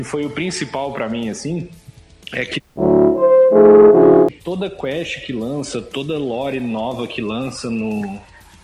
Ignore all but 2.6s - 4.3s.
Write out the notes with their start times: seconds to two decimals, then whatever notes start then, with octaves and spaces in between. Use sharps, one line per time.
2.78 D2 F#3 E4
3.15 C5
3.52 F3 A3 D#4 G#4
3.93 C#3 F3 D4 E4 F#4 G#4